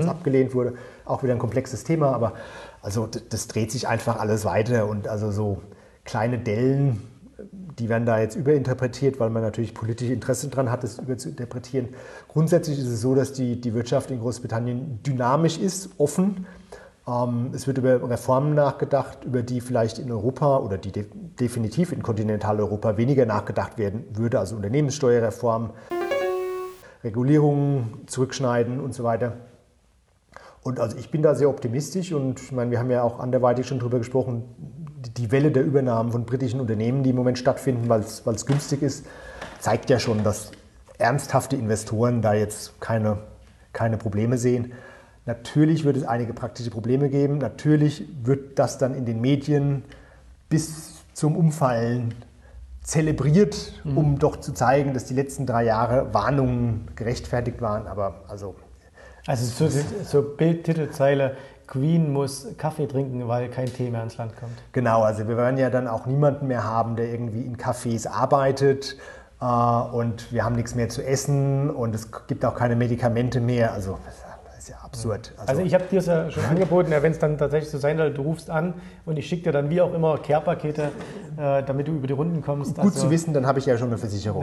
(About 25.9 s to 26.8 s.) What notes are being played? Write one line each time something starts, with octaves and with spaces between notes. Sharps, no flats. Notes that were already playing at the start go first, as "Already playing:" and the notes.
F4
G4
C#5
F#4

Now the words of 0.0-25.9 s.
mhm. abgelehnt wurde. Auch wieder ein komplexes Thema, aber also das, das dreht sich einfach alles weiter und also so kleine Dellen, die werden da jetzt überinterpretiert, weil man natürlich politische Interesse daran hat, das überzuinterpretieren. Grundsätzlich ist es so, dass die, die Wirtschaft in Großbritannien dynamisch ist, offen ähm, es wird über Reformen nachgedacht, über die vielleicht in Europa oder die definitiv in Kontinentaleuropa weniger nachgedacht werden würde, also Unternehmenssteuerreform,